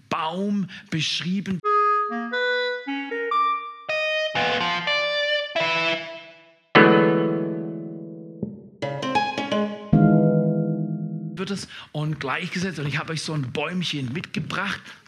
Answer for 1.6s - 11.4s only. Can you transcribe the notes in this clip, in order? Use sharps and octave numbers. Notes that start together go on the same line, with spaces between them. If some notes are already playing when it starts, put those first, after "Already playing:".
G#4
A#3
B4
C#4
A#4
D6
D#5
A#2 B3
F3
D5
E4 B4
D3 E3 F#3 G#3 A3 B3
C#3
C4
G#5
C#4
G#3
D#3 E3 G#3 B3 D4 F5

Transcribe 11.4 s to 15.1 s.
wird es und gleichgesetzt. Und ich habe euch so ein Bäumchen mitgebracht.